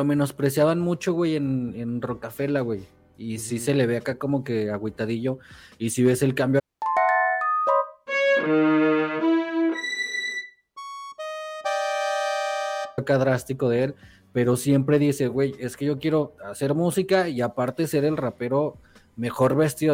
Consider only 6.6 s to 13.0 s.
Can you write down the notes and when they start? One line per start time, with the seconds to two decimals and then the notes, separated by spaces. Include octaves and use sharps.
6.82 A5 C6
6.97 E5 F#5 A#6 C#7
7.09 A6
7.41 D#6
7.67 C#5 D#5 B5 C6
8.11 C#5
8.43 D#3
9.23 E4
9.75 B6
10.77 C#6
11.19 D#5
11.65 D5 D#5 G5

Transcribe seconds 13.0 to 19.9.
acá drástico de él, pero siempre dice, güey, es que yo quiero hacer música y aparte ser el rapero mejor vestido